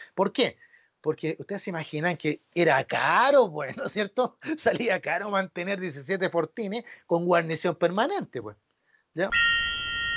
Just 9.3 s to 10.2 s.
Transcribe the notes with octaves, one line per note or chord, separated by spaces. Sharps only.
F6 A#6 B6 E7 F7 G7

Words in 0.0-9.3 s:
¿Por qué? porque ustedes se imaginan que era caro, pues, ¿no es cierto? Salía caro mantener 17 fortines con guarnición permanente, pues. ¿ya?